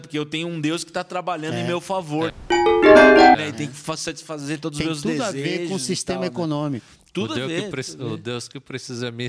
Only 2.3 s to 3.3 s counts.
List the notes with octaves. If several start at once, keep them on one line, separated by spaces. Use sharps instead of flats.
F4 G#5
A4
D#4 G4 G#4 D#5
C4 D5 E5 A#5 G6 C7
E4 D5 F#5 G5